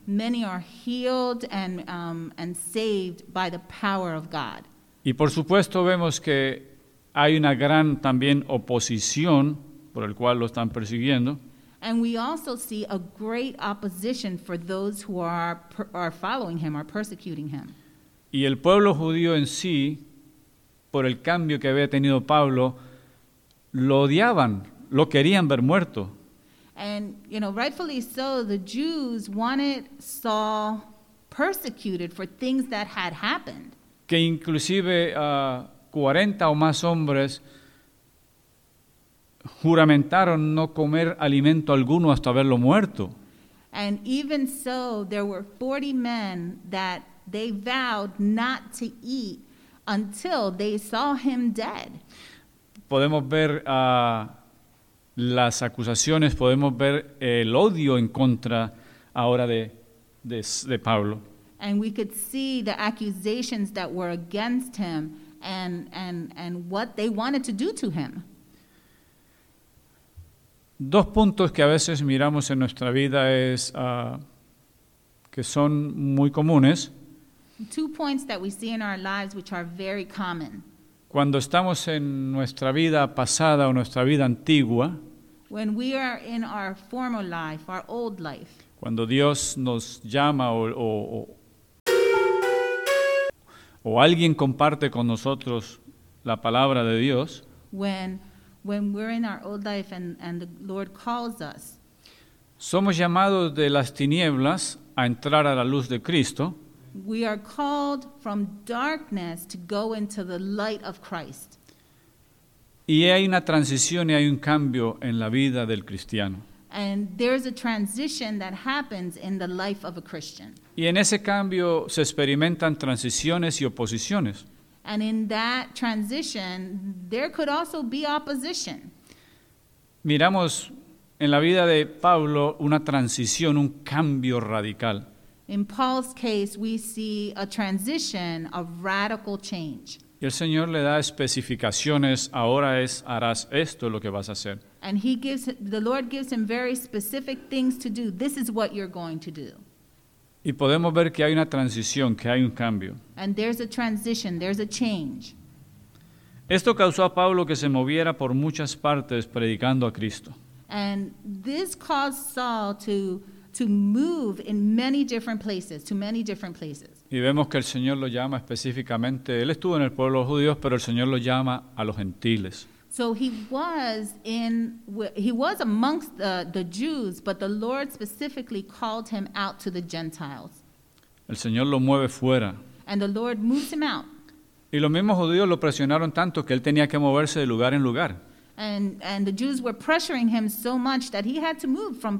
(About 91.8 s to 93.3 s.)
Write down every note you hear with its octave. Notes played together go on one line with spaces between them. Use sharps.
F#4 G4 A#4 B4
A5
B4 G5
C#5